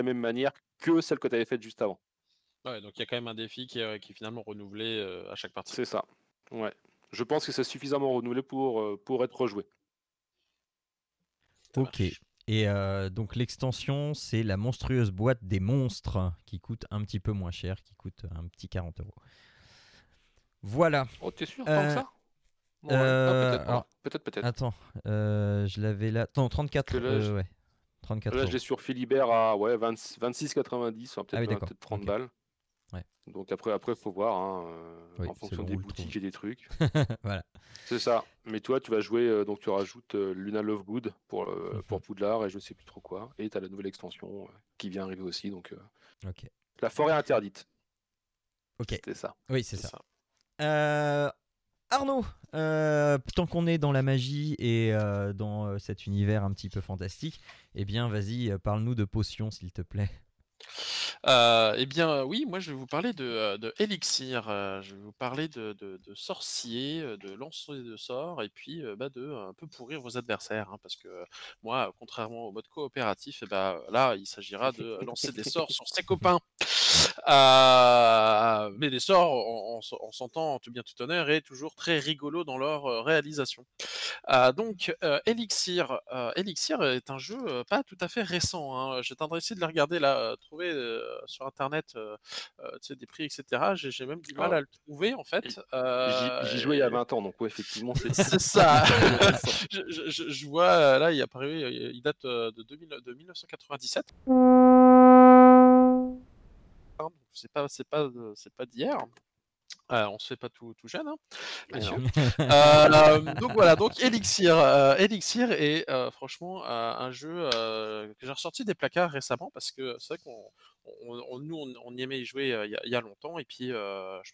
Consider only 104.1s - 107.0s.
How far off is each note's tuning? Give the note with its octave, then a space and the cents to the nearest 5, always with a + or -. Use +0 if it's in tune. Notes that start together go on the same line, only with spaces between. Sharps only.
B3 +45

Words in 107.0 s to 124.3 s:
hein, donc c'est pas, c'est pas, c'est pas d'hier. Euh, on se fait pas tout, tout jeune, hein, euh, donc voilà, donc Elixir, euh, Elixir est franchement un jeu que j'ai ressorti des placards récemment parce que c'est vrai qu'on nous, on, y aimait y jouer il y, a, longtemps, et puis je